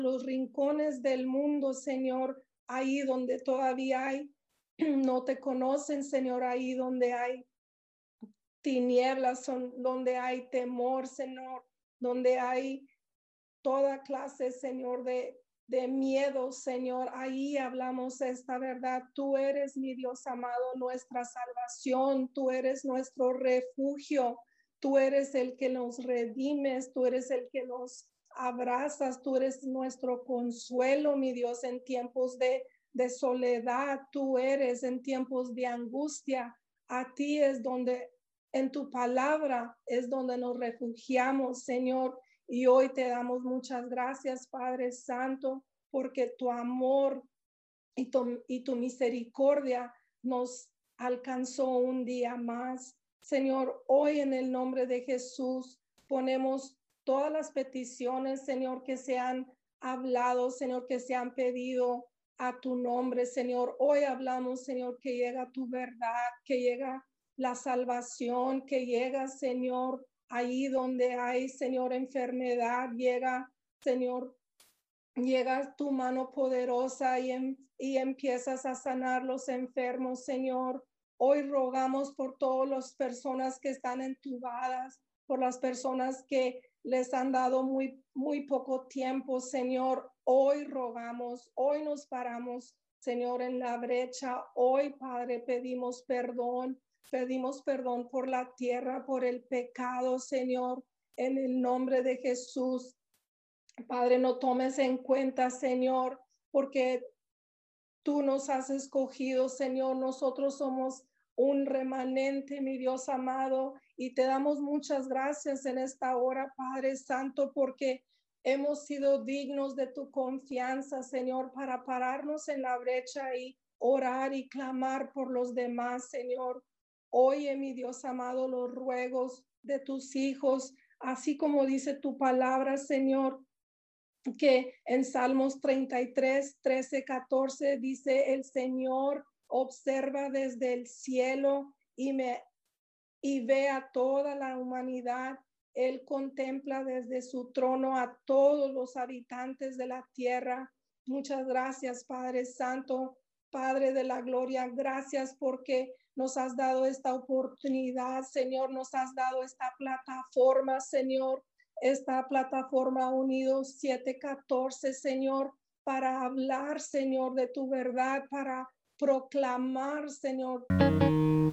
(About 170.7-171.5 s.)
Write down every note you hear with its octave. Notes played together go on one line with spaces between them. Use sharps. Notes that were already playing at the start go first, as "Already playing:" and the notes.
Already playing: F#2
D#3 C#4
D#3 C#4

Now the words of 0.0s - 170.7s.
los rincones del mundo, Señor, ahí donde todavía hay, no te conocen, Señor, ahí donde hay tinieblas, donde hay temor, Señor, donde hay toda clase, Señor, de, de miedo, Señor. Ahí hablamos esta verdad. Tú eres mi Dios amado, nuestra salvación. Tú eres nuestro refugio. Tú eres el que nos redimes. Tú eres el que nos abrazas. Tú eres nuestro consuelo, mi Dios, en tiempos de, de soledad. Tú eres en tiempos de angustia. A ti es donde, en tu palabra, es donde nos refugiamos, Señor. Y hoy te damos muchas gracias, Padre Santo, porque tu amor y tu, y tu misericordia nos alcanzó un día más. Señor, hoy en el nombre de Jesús ponemos todas las peticiones, Señor, que se han hablado, Señor, que se han pedido a tu nombre, Señor. Hoy hablamos, Señor, que llega tu verdad, que llega la salvación, que llega, Señor, ahí donde hay, Señor, enfermedad, llega, Señor, llega tu mano poderosa y, em, y empiezas a sanar los enfermos, Señor. Hoy rogamos por todas las personas que están entubadas, por las personas que les han dado muy, muy poco tiempo, Señor. Hoy rogamos, hoy nos paramos, Señor, en la brecha. Hoy, Padre, pedimos perdón Pedimos perdón por la tierra, por el pecado, Señor, en el nombre de Jesús. Padre, no tomes en cuenta, Señor, porque tú nos has escogido, Señor. Nosotros somos un remanente, mi Dios amado, y te damos muchas gracias en esta hora, Padre Santo, porque hemos sido dignos de tu confianza, Señor, para pararnos en la brecha y orar y clamar por los demás, Señor. Oye, mi Dios amado, los ruegos de tus hijos, así como dice tu palabra, Señor, que en Salmos 33, 13, 14 dice, el Señor observa desde el cielo y me y ve a toda la humanidad. Él contempla desde su trono a todos los habitantes de la tierra. Muchas gracias, Padre Santo, Padre de la Gloria. Gracias porque nos has dado esta oportunidad, Señor, nos has dado esta plataforma, Señor, esta plataforma Unidos 714, Señor, para hablar, Señor, de tu verdad, para proclamar, Señor,